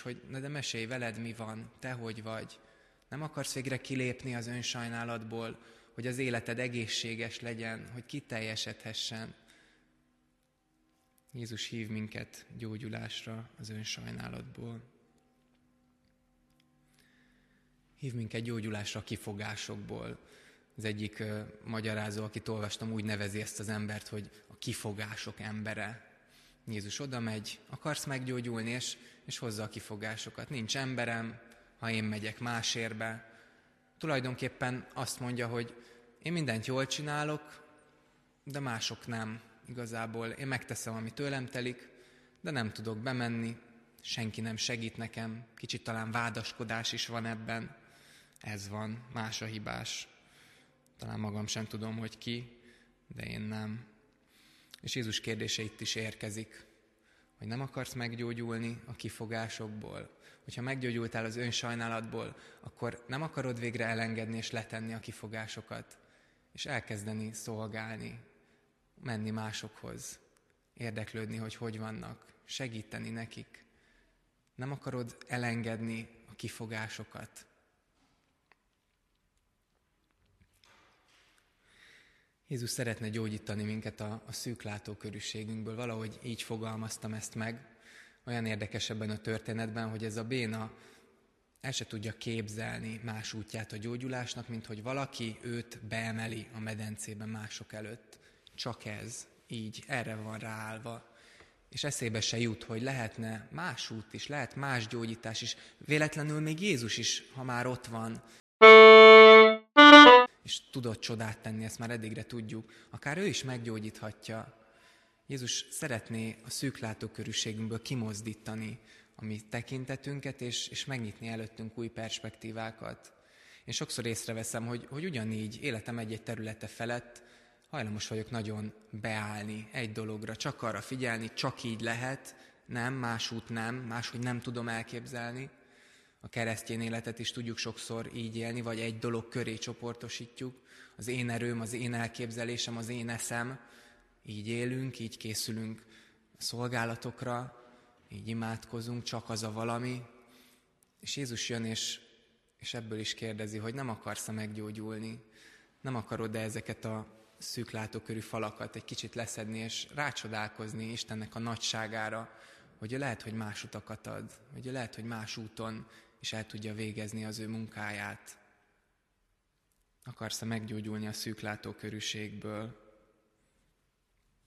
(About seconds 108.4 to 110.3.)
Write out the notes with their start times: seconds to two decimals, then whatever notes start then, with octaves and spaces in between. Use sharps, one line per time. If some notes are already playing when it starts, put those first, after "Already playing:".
108.62 A3
109.78 D4
109.92 D4
110.06 B3